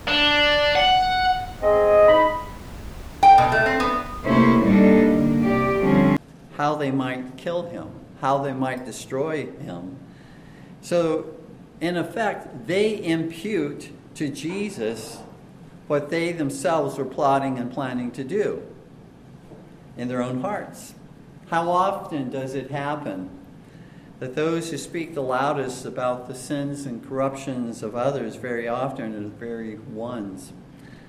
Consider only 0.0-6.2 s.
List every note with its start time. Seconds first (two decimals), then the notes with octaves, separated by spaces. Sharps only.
0.08 D4
0.76 F#5
1.62 G#3 C4 G#4 D#5
2.08 D#4 B5
3.23 G5
3.38 B2
3.52 A3
3.66 C4
3.80 B3
4.25 C3 A3 A#3 C#4 E4 C5
4.62 A#2 G3 A#3 D4 D#4 A4
5.09 D3 A#3
5.41 C3 G4 D5
5.78 D3 F3 G3 C4 C#4